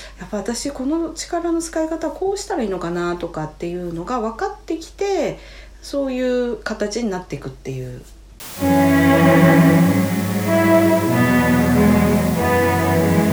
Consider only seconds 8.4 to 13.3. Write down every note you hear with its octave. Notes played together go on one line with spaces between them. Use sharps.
F#2 E3 C#4
G#2 F#3
E4
E2 B2 F#3 B3
G#3
F#2 E3 B3
G#3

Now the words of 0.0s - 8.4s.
やっぱ私この力の使い方はこうしたらいいのかなとかっていうのが分かってきてそういう形になっていくっていう